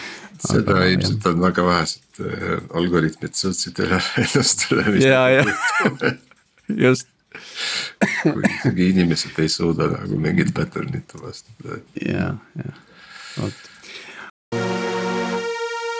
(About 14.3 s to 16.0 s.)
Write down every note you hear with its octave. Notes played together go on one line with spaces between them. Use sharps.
A#2 F#3 A#4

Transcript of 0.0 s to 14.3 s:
seda aga, ilmselt jah. on väga vähesed äh, algoritmid suutsid üle ennustada. ja, ja just kui isegi inimesed ei suuda nagu mingit pattern'it tuvastada. ja, ja vot